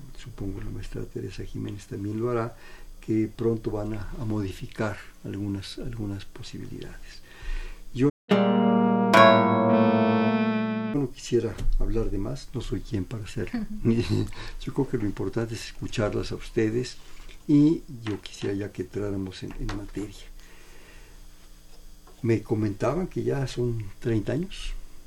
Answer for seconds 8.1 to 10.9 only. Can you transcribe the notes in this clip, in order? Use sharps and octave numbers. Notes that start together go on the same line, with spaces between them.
A#2 G3 G#3 A#3
A2 C#5
A3